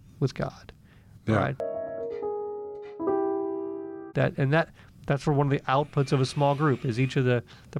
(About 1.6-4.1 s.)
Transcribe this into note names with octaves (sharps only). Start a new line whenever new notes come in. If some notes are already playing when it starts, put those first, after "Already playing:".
Already playing: A#4 C#5 D#5 E5
E5
E5
A#4
G#4
G#4
E4
G4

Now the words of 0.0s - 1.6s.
with God. Yeah. Right.